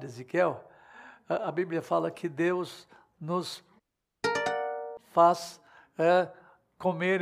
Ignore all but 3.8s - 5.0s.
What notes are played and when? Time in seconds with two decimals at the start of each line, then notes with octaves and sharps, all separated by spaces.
4.24 A#4
4.35 D5
4.46 F#5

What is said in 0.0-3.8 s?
de Ezequiel, a, Bíblia fala que Deus nos